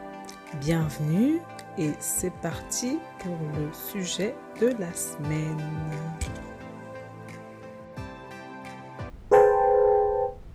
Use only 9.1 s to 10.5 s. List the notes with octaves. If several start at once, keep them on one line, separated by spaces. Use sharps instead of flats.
G#4 B4 C5 G5 A5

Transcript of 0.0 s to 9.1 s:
Bienvenue et c'est parti pour le sujet de la semaine.